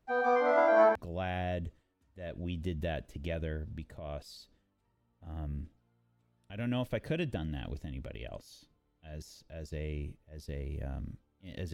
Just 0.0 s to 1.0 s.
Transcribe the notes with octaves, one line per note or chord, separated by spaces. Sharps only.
B3 G5
B3 D6
C6
D4 E5
E4 F5
A3 G5
A4